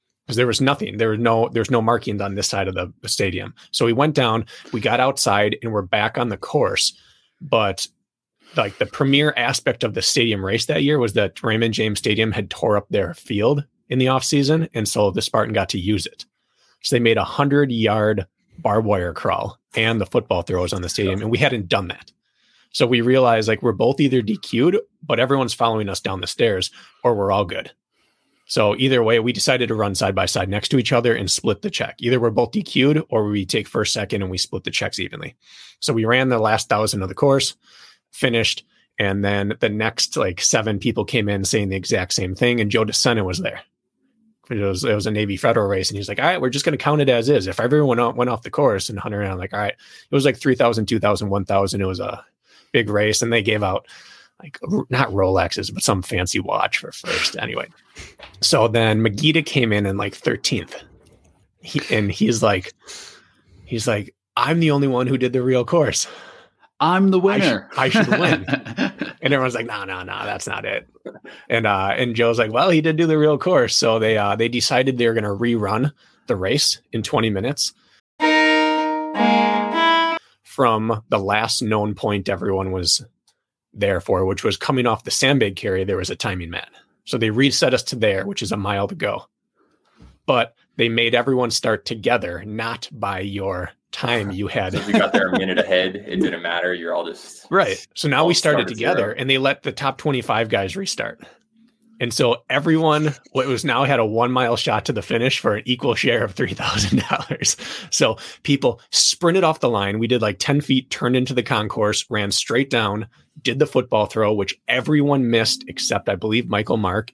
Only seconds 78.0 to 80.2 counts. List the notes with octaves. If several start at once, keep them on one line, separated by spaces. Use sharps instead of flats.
D#4 A#4
G#3 A#3
E4